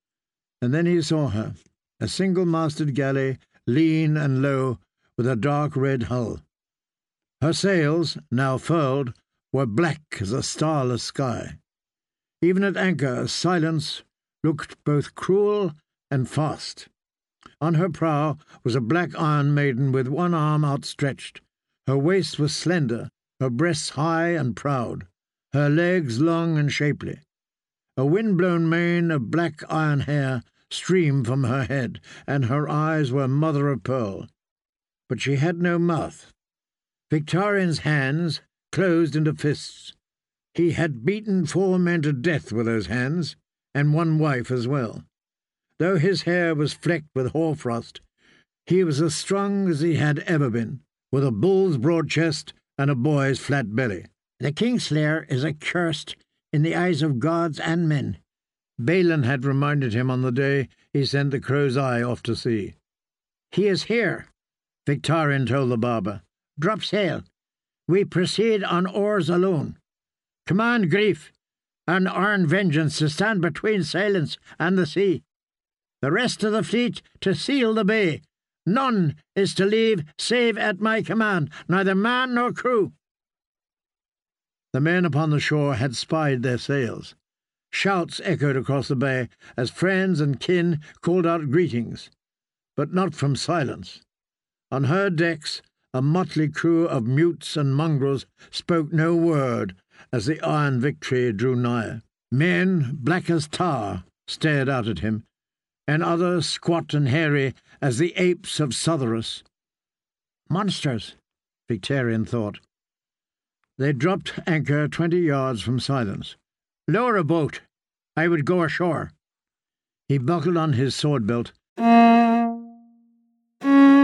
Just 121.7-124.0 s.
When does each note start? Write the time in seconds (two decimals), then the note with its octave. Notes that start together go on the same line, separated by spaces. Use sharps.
121.80 A#3
123.64 C#4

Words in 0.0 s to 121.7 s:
And then he saw her, a single-masted galley lean and low, with a dark red hull. Her sails, now furled, were black as a starless sky. Even at anchor, silence looked both cruel and fast. On her prow was a black iron maiden with one arm outstretched. Her waist was slender, her breasts high and proud, her legs long and shapely. A wind-blown mane of black iron hair streamed from her head, and her eyes were mother of pearl. But she had no mouth. Victarion's hands closed into fists. He had beaten four men to death with those hands, and one wife as well. Though his hair was flecked with hoarfrost, he was as strong as he had ever been, with a bull's broad chest and a boy's flat belly. The Kingslayer is accursed in the eyes of gods and men. Balon had reminded him on the day he sent the crow's eye off to sea. He is here, Victarion told the barber. Drop sail. We proceed on oars alone. Command Grief and Iron Vengeance to stand between silence and the sea. The rest of the fleet to seal the bay. None is to leave save at my command, neither man nor crew. The men upon the shore had spied their sails. Shouts echoed across the bay as friends and kin called out greetings, but not from silence. On her decks, a motley crew of mutes and mongrels spoke no word as the iron victory drew nigh. Men, black as tar, stared out at him, and others squat and hairy as the apes of Sothoros. Monsters, Victarion thought. They dropped anchor twenty yards from silence. Lower a boat. I would go ashore. He buckled on his sword belt